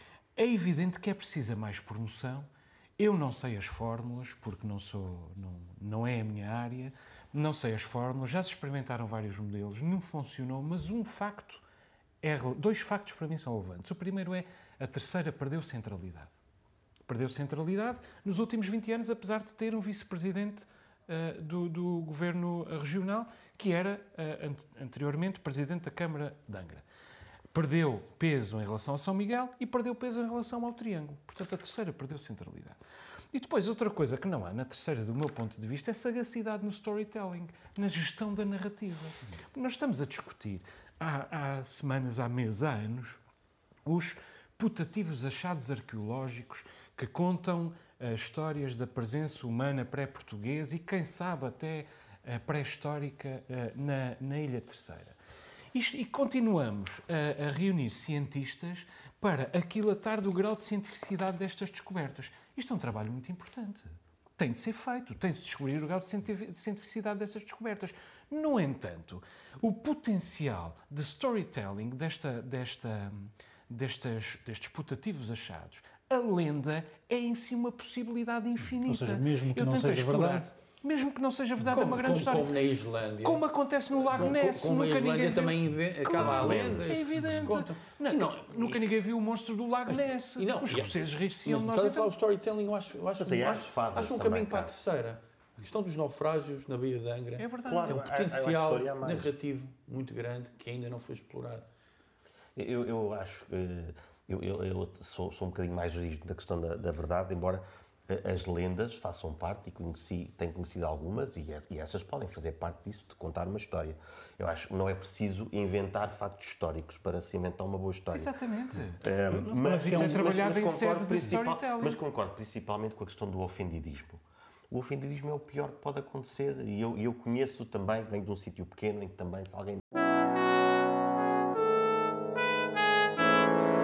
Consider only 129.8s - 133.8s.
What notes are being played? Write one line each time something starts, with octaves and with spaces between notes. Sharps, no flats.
B2 F#3 C#4 E4
F#4
G#4
G#2 D#3 A3 A4
B4
G#4
G#2 E3 A3 C#4 E4